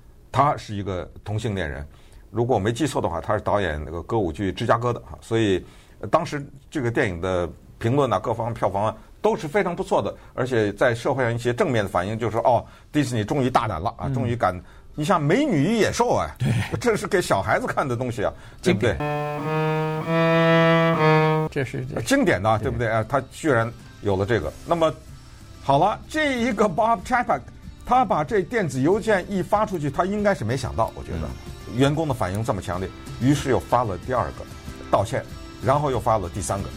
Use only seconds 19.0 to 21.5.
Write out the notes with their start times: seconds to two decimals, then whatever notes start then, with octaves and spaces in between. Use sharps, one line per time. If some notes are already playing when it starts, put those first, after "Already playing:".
Already playing: D3
19.42 D#3
20.05 E3
20.98 D#3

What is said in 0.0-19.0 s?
他是一个同性恋人，如果我没记错的话，他是导演那个歌舞剧《芝加哥》的哈，所以当时这个电影的评论啊，各方票房啊都是非常不错的，而且在社会上一些正面的反应就是，哦，迪士尼终于大胆了啊，终于敢，你像《美女与野兽》啊，对，这是给小孩子看的东西啊，对不对？